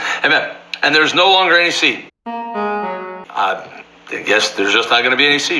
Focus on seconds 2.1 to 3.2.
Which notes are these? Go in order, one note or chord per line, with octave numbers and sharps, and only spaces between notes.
A#3
G#3
F#3